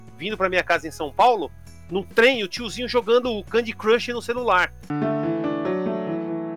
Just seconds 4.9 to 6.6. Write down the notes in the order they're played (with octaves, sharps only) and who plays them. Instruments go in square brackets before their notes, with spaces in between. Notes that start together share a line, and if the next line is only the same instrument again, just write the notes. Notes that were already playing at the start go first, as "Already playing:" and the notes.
Already playing: [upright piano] D3
A3
E3
D4
F#3
A3
E3
E3